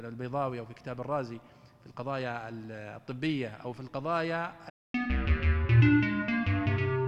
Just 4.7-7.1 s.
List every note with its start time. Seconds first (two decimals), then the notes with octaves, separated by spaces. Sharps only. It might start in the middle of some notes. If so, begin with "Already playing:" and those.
4.94 B3
5.10 C2
5.27 D#2
5.42 D#2
5.69 A#2
5.82 D4
6.02 G#3
6.28 A#3
6.46 G2
6.67 C3
6.78 C3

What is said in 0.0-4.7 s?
البيضاوي أو في كتاب الرازي القضايا الطبية أو في القضايا